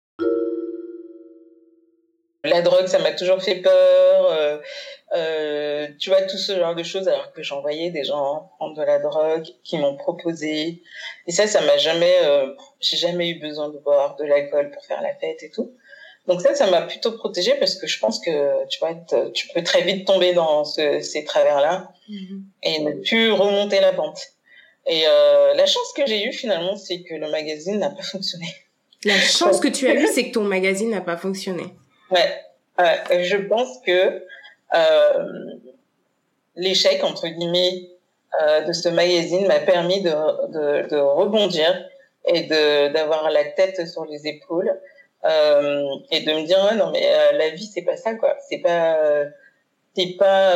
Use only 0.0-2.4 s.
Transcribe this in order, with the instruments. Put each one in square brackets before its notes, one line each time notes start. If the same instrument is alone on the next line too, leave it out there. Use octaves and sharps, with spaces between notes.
[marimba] E4 F4 G4 A#4 C#5